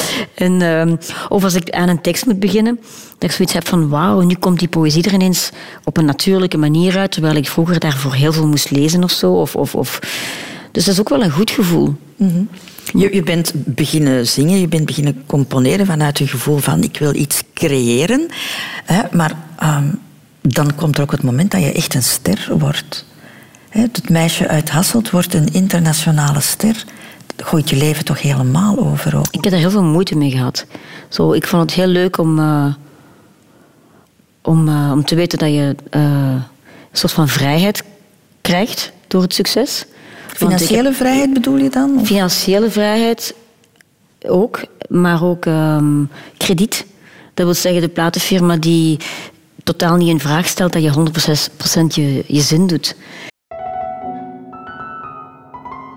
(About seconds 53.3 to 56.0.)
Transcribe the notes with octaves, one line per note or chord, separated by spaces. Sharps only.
E5
F#5
E5
F#5
E5
C3 F#3 B3 F#5
E6
F#6
E6
D#6
B5
B5
C6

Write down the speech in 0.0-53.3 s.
En, ehm, of als ik aan een tekst moet beginnen. Dat ik zoiets heb van, wauw, nu komt die poëzie er ineens op een natuurlijke manier uit. Terwijl ik vroeger daarvoor heel veel moest lezen of zo. Of, of, of. Dus dat is ook wel een goed gevoel. Je, je bent beginnen zingen, je bent beginnen componeren vanuit een gevoel van ik wil iets creëren. Hè, maar ehm, dan komt er ook het moment dat je echt een ster wordt. Het meisje uit Hasselt wordt een internationale ster. Dat gooit je leven toch helemaal over ook. Ik heb er heel veel moeite mee gehad. Zo, ik vond het heel leuk om, eh, om, eh, om te weten dat je eh, een soort van vrijheid krijgt door het succes. Heb- Financiële vrijheid bedoel je dan? Of- Financiële vrijheid ook, maar ook ehm, krediet. Dat wil zeggen, de platenfirma die totaal niet in vraag stelt dat je 100% je, je zin doet.